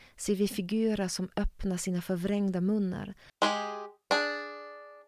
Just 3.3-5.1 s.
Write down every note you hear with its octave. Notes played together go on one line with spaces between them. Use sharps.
G#3 G4 G#4
D4 G#4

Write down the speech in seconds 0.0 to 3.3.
ser vi figurer som öppnar sina förvrängda munnar